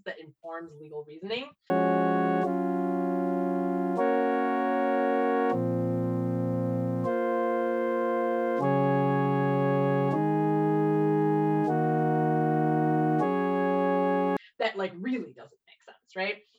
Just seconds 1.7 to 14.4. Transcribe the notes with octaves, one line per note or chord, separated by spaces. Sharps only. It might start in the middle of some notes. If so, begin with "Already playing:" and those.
Already playing: F3 G#3 C#4 F#4 C#5
F#3 C#4 F4
A#3 C#4 F#4 A#4 C#5
A#2 F3 C4
A#3 F4 C5
C#3 F#3 C#4 G#4 C#5
D#3 G#3 D#4 G#4
D#3 A#3 D#4 F#4
F#3 C#4 G#4 C#5